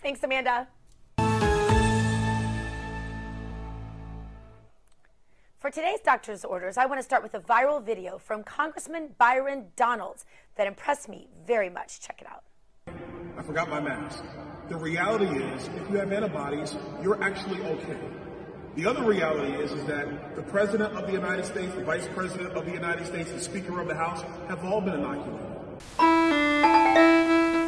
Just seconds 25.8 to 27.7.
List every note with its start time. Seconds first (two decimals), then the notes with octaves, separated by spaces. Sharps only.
25.99 E4 B5
26.31 D4
26.63 E4 A5
26.74 A5
26.85 G5
26.95 E4 E5
27.27 E4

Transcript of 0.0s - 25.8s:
Thanks, Amanda. For today's doctor's orders, I want to start with a viral video from Congressman Byron Donalds that impressed me very much. Check it out. I forgot my mask. The reality is, if you have antibodies, you're actually okay. The other reality is, is that the President of the United States, the Vice President of the United States, the Speaker of the House have all been inoculated.